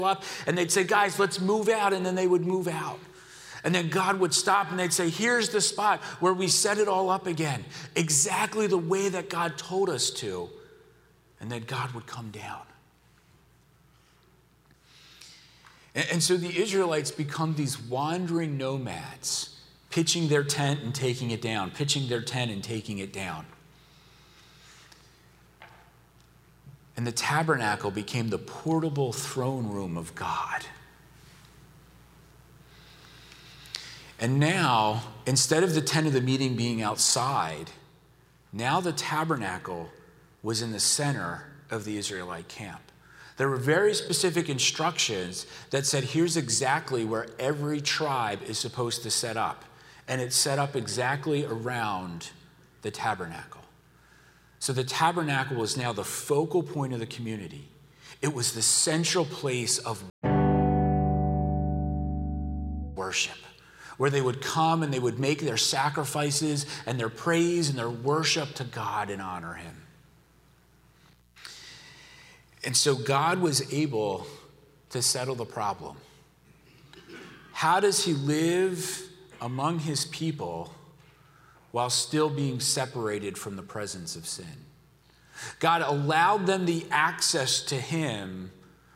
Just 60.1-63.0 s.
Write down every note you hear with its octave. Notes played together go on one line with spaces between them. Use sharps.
D2 B2 D3 G3 B3